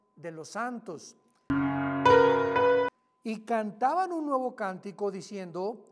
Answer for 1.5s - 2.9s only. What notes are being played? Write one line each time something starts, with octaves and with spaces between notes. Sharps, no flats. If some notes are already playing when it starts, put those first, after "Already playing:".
Already playing: F#2 C#3
B4
A#4
B4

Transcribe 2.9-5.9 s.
Y cantaban un nuevo cántico diciendo,